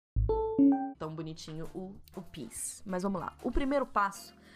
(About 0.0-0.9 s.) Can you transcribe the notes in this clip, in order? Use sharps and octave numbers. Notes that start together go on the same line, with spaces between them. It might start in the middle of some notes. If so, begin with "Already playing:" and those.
G#1
A4
C#4
G5